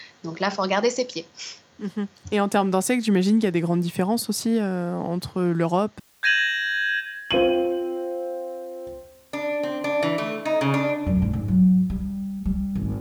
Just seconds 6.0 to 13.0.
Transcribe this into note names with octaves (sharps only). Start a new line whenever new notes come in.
G6 G#6 A#6 D#7 E7 F#7
C4 F4 D#7 F#7
D4
C4
D4
E3
A3
D#4
C#3
D4
F#2
G#2
G#2
F#3
G3
G3
G#1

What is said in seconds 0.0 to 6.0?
Donc là, il faut regarder ses pieds. Mhm. Et en termes d'insectes, j'imagine qu'il y a des grandes différences aussi euh, entre l'Europe,